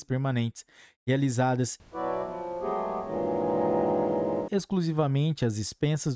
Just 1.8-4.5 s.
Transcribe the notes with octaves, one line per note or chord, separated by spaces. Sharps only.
B2 F#3 E4 F#4 B4 D5
F3
F#3 G#3 A3 B3 G4 G#4
G2 A#2 D#3 E3 F#3 G#3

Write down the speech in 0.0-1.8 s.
permanentes realizadas